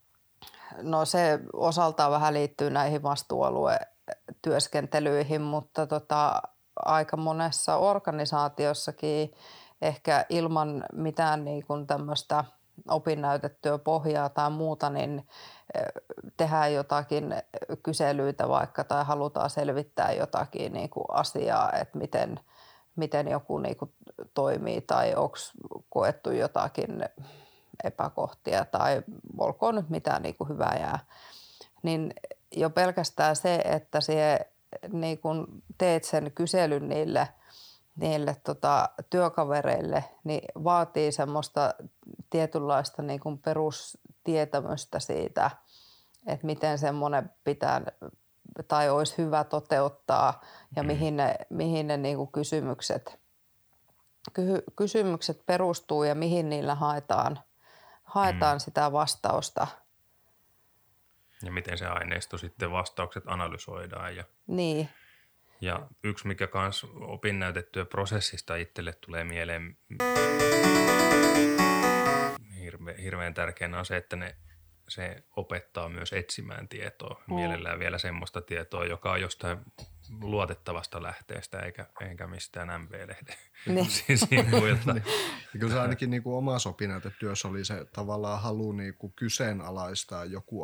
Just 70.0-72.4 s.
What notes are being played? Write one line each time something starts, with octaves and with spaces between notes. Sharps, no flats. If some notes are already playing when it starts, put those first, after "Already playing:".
Already playing: B3
D3 D4
D3 D4
E4
F#3 D4
E4
B3 D4
E4
D3 D4
E4
D3 D4
F#3 C#4
B3
C#3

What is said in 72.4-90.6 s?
hirve, hirveän tärkeänä on se, että ne, se opettaa myös etsimään tietoa. Mm. Mielellään vielä semmoista tietoa, joka on jostain luotettavasta lähteestä eikä, eikä mistään MV-lehden niin. sivuilta. niin. kyllä se ainakin niin kuin omassa opinnäytetyössä oli se tavallaan halu niin kuin kyseenalaistaa joku